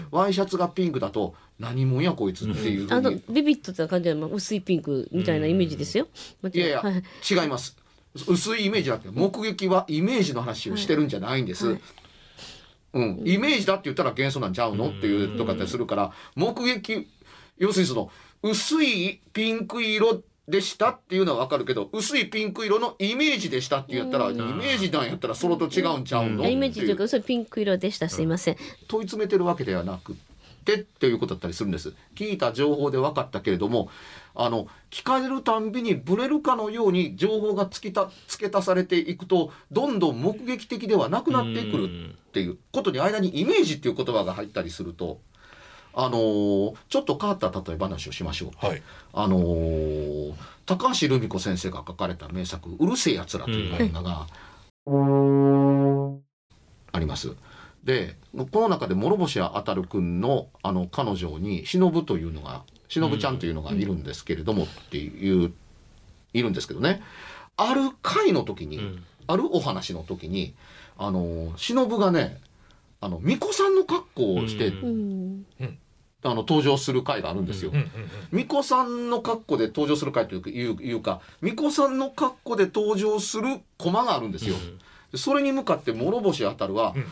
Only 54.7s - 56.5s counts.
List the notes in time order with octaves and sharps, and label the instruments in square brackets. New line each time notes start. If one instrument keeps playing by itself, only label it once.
[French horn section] C#3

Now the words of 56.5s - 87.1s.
あります。で、この中で諸星あたるくんの、あの、彼女に、忍というのが、忍ちゃんというのがいるんですけれどもっていう、いるんですけどね。ある回の時に、んあるお話の時に、あの、忍がね、あの、巫女さんの格好をして、うんうん。あの、登場する回があるんですよ。巫女さんの格好で登場する回というか、いうか、巫女さんの格好で登場するコマがあるんですよ。でそれに向かって諸星あたるは、